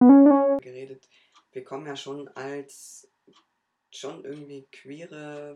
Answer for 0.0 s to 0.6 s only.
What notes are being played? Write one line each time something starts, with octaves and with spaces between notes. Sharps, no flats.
B3
C#4
D4
C#4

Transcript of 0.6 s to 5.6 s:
geredet, wir kommen ja schon als schon irgendwie queere